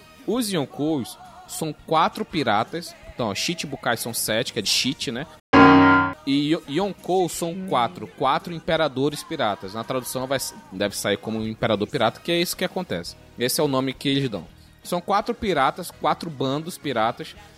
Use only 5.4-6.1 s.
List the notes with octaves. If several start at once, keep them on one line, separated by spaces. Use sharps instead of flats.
F#2 D#3 A#3 C#4